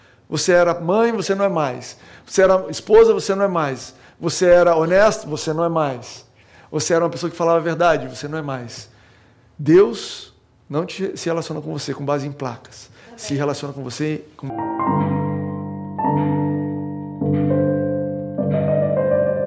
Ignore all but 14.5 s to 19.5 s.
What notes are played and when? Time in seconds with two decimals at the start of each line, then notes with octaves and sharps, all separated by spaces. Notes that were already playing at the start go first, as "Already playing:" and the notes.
Already playing: A2 F5 G5
14.58 A#5
14.79 C6
14.87 G2 D3 A#5
15.98 A5
16.04 G2 D3 A#5
17.21 G2 D3
17.50 C5
18.38 G2 D3 D5
18.54 D#5
18.68 D#5
18.82 D5
18.97 C5
19.11 D5
19.26 D5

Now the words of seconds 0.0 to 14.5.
Você era mãe, você não é mais. Você era esposa, você não é mais. Você era honesto, você não é mais. Você era uma pessoa que falava a verdade, você não é mais. Deus não te, se relaciona com você com base em placas se relaciona com você com